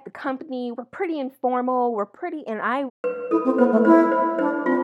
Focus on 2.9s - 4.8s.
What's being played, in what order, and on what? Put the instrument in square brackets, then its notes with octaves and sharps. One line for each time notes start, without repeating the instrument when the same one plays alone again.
[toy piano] B4
[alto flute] E4 [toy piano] A4
[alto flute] C4
[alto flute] B3 [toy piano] C5
[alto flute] A3
[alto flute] E4 [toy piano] C5
[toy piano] C5
[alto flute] D4 [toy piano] C5
[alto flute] C4 [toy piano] F4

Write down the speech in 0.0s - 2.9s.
the company we're pretty informal we're pretty and i